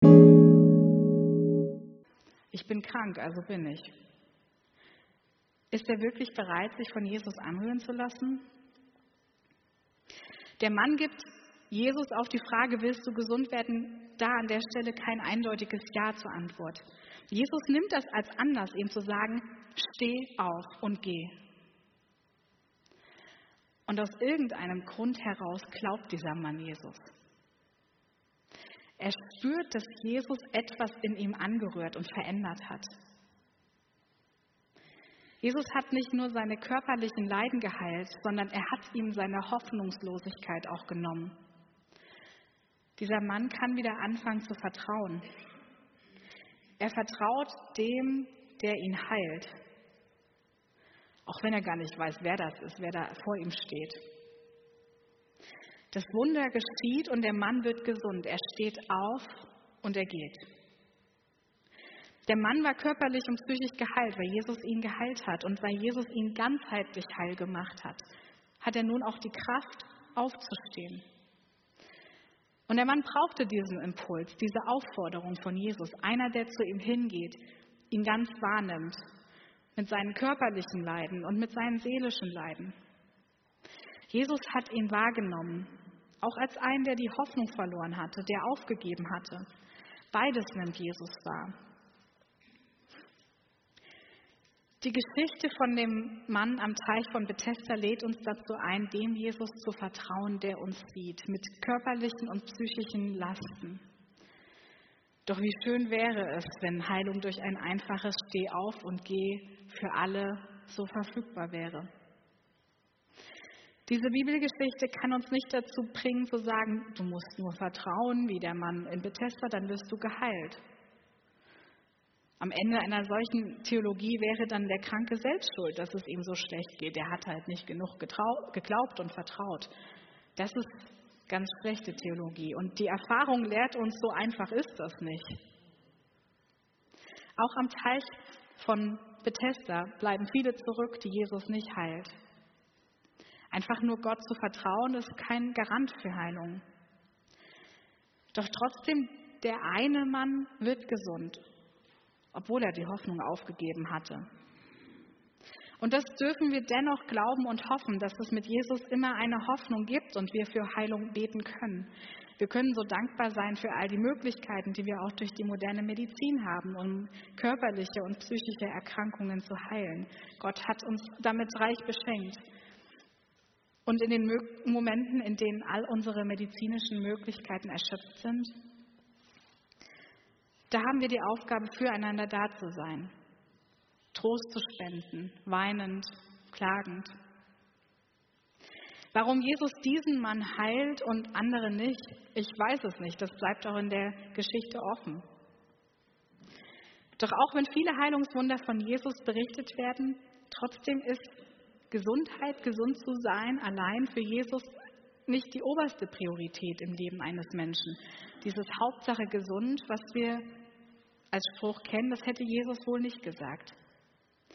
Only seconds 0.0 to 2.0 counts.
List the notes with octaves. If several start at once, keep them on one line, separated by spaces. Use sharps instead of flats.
E3 G#3 A#3 D4 G#4 C#5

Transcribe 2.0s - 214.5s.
ich bin krank, also bin ich. Ist er wirklich bereit, sich von Jesus anrühren zu lassen? Der Mann gibt Jesus auf die Frage, willst du gesund werden, da an der Stelle kein eindeutiges Ja zur Antwort. Jesus nimmt das als Anlass, ihm zu sagen, steh auf und geh. Und aus irgendeinem Grund heraus glaubt dieser Mann Jesus. Er spürt, dass Jesus etwas in ihm angerührt und verändert hat. Jesus hat nicht nur seine körperlichen Leiden geheilt, sondern er hat ihm seine Hoffnungslosigkeit auch genommen. Dieser Mann kann wieder anfangen zu vertrauen. Er vertraut dem, der ihn heilt. Auch wenn er gar nicht weiß, wer das ist, wer da vor ihm steht. Das Wunder geschieht und der Mann wird gesund. Er steht auf und er geht. Der Mann war körperlich und psychisch geheilt, weil Jesus ihn geheilt hat und weil Jesus ihn ganzheitlich heil gemacht hat, hat er nun auch die Kraft, aufzustehen. Und der Mann brauchte diesen Impuls, diese Aufforderung von Jesus, einer, der zu ihm hingeht, ihn ganz wahrnimmt, mit seinen körperlichen Leiden und mit seinen seelischen Leiden. Jesus hat ihn wahrgenommen, auch als einen, der die Hoffnung verloren hatte, der aufgegeben hatte. Beides nimmt Jesus wahr. Die Geschichte von dem Mann am Teich von Bethesda lädt uns dazu ein, dem Jesus zu vertrauen, der uns sieht, mit körperlichen und psychischen Lasten. Doch wie schön wäre es, wenn Heilung durch ein einfaches Steh auf und Geh für alle so verfügbar wäre. Diese Bibelgeschichte kann uns nicht dazu bringen zu sagen, du musst nur vertrauen, wie der Mann in Bethesda, dann wirst du geheilt. Am Ende einer solchen Theologie wäre dann der Kranke selbst schuld, dass es ihm so schlecht geht. Der hat halt nicht genug geglaubt und vertraut. Das ist ganz schlechte Theologie. Und die Erfahrung lehrt uns, so einfach ist das nicht. Auch am Teich von Bethesda bleiben viele zurück, die Jesus nicht heilt. Einfach nur Gott zu vertrauen, ist kein Garant für Heilung. Doch trotzdem, der eine Mann wird gesund obwohl er die Hoffnung aufgegeben hatte. Und das dürfen wir dennoch glauben und hoffen, dass es mit Jesus immer eine Hoffnung gibt und wir für Heilung beten können. Wir können so dankbar sein für all die Möglichkeiten, die wir auch durch die moderne Medizin haben, um körperliche und psychische Erkrankungen zu heilen. Gott hat uns damit reich beschenkt. Und in den Momenten, in denen all unsere medizinischen Möglichkeiten erschöpft sind, da haben wir die Aufgabe, füreinander da zu sein, Trost zu spenden, weinend, klagend. Warum Jesus diesen Mann heilt und andere nicht, ich weiß es nicht. Das bleibt auch in der Geschichte offen. Doch auch wenn viele Heilungswunder von Jesus berichtet werden, trotzdem ist Gesundheit, gesund zu sein, allein für Jesus nicht die oberste Priorität im Leben eines Menschen. Dieses Hauptsache gesund, was wir als Spruch kennen, das hätte Jesus wohl nicht gesagt.